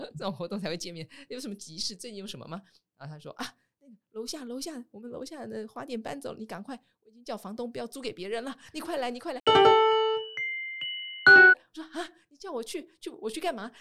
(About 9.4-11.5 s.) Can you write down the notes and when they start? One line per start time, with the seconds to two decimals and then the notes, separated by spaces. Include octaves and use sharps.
9.47 A4 F#7
9.55 G4
9.65 A4
9.92 F#7
10.37 C7
10.81 F#7
11.27 G4 F#6
11.36 F#4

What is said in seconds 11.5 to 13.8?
我说啊，你叫我去去我去干嘛？